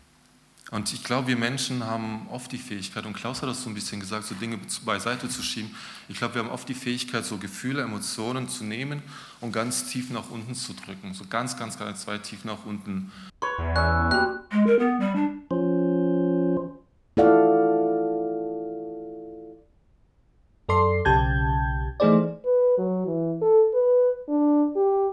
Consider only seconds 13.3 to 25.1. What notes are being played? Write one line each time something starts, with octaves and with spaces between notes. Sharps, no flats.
B4 C#5 C6
E2
C#4 D5 E6 F#6
G3 A#3 F#4 F#6
G#3
A#4
B3
G3
D4
F3 C#4 C5
E4 F4 A4 D5 F5 F#5
F#2 A4 D5 C6 C7
B1 C#3 G4 A5 G6 G#6
E3 A3 D#4 G#4 C5 D5
B4
F#3
E3
A4
B4
D4
G4